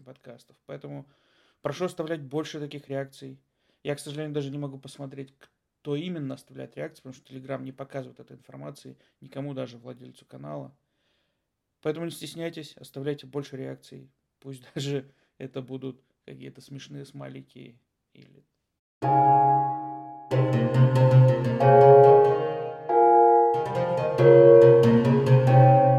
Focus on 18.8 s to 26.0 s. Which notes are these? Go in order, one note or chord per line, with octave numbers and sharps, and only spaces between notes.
C#3 D#4 G4 C5 F5 G#5
C3 D#4 G4 C5
A#2
C3
C3
C3
A#2
A#2
C3 G#4 C#5 F5 G#5
C#3
D#3
D#3
F4 A#4 F5 G#5
D#3
G3
F3
D#3
C#3 F4 A#4 C#5
C3
A#2
C#3
C3
C3 D#4 G4 C#5 G5